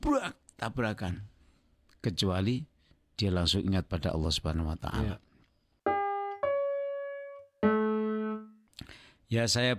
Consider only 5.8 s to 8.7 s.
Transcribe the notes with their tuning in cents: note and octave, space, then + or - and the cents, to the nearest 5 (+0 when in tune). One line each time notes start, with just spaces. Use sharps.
G4 +40
C#5 +20
A3 -30